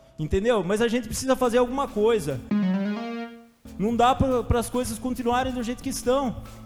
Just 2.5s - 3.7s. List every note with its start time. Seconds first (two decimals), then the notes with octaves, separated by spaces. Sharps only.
2.51 G#3
2.62 F#3
2.74 G3
2.85 G#3
2.96 A#3